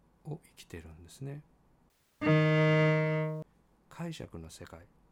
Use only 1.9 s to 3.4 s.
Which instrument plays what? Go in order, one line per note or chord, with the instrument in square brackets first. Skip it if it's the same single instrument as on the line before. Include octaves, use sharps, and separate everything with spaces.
[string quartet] D#3